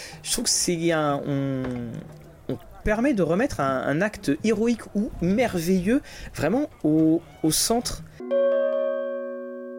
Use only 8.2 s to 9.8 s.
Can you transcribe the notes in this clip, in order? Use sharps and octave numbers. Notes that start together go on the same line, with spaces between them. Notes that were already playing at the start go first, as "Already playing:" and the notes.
Already playing: B3 F#4
C#5
D#5
C#5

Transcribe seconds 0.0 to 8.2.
je trouve que c'est un. On, permet de remettre un, acte héroïque ou merveilleux vraiment au, centre